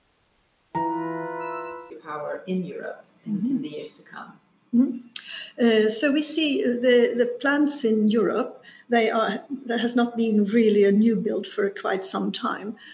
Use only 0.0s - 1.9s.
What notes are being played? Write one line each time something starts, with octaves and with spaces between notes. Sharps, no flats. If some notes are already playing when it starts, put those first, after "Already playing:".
E3 E4 F4 B4 A#5
E6